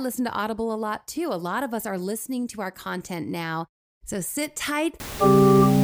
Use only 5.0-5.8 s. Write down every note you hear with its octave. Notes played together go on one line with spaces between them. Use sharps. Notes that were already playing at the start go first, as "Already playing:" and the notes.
C#3 G3 C4 G4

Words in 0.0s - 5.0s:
listen to Audible a lot too. A lot of us are listening to our content now so sit tight.